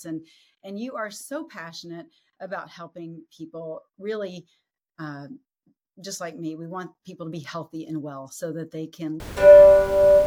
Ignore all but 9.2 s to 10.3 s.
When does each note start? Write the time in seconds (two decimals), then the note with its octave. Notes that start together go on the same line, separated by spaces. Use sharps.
9.37 G3 D4 C5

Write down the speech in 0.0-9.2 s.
And and you are so passionate about helping people really uh, just like me we want people to be healthy and well so that they can